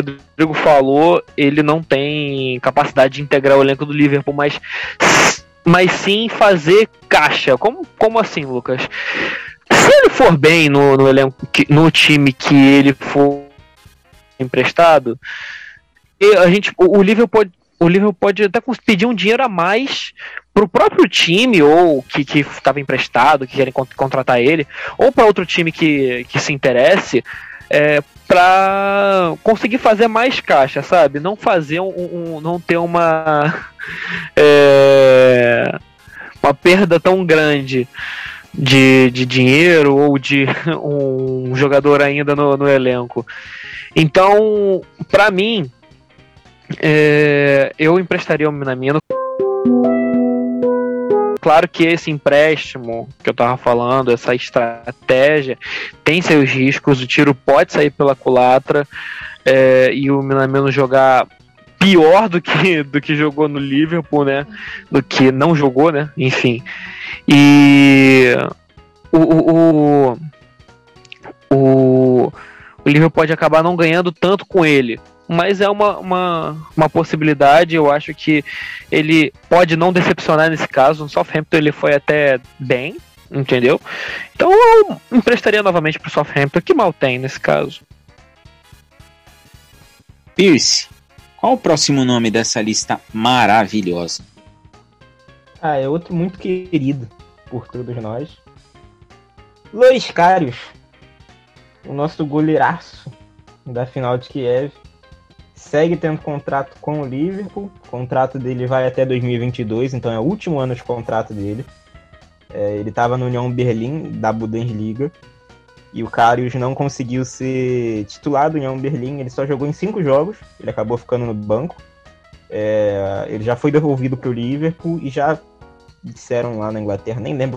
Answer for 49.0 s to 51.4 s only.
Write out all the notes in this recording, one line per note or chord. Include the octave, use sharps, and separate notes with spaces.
C5
G4
B3
E5
B3
B4
G#4